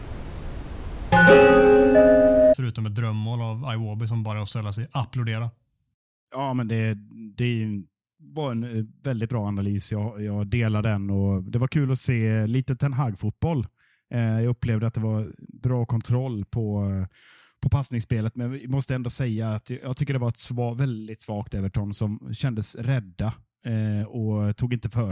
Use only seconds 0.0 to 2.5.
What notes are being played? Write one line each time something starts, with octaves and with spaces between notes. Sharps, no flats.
F3 G#5 F#6
C4 C#4 G#4
D#5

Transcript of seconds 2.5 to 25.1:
förutom ett drömmål av Iwobi som bara att ställa sig applådera. Ja, men det, det är ju var en eh, väldigt bra analys. Jag, jag delar den och det var kul att se lite Ten Hag-fotboll. Eh, jag upplevde att det var bra kontroll på, eh, på passningsspelet, men vi måste ändå säga att jag tycker det var ett sva, väldigt svagt Everton som kändes rädda och tog inte för